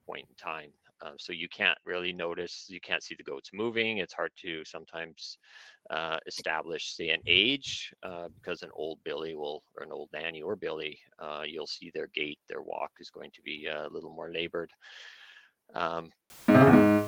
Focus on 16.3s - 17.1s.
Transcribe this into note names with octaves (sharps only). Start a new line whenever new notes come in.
G#2
C3
C#3
E2
G#2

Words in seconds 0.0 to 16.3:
point in time, uh, so you can't really notice, you can't see the goats moving. It's hard to sometimes uh, establish, say, an age uh, because an old billy will, or an old nanny or billy, uh, you'll see their gait, their walk is going to be uh, a little more labored. Um,